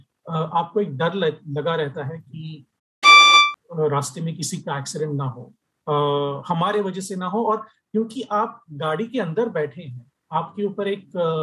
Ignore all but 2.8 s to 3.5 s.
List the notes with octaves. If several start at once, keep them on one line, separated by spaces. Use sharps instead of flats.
D6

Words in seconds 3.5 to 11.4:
uh, रास्ते में किसी का एक्सीडेंट ना हो uh, हमारे वजह से ना हो और क्योंकि आप गाड़ी के अंदर बैठे हैं आपके ऊपर एक